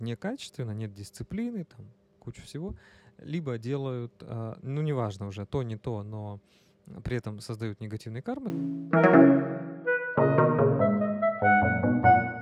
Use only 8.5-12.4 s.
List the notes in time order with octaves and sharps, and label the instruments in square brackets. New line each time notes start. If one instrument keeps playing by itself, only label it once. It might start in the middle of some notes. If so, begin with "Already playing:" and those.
Already playing: [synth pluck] C#3 E3
[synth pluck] E3 [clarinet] A#4
[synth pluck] F#3
C#3 E3
[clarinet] B4
[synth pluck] A#2 C#3 [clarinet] D#5
[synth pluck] B2 D#3
A#2 C#3
[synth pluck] G#2 [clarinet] E5
[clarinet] D#5
E5
[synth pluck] G#2 [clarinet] F#5
[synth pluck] F#2 A#2
G#2 B2
[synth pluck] F#2 A#2 [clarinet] F#5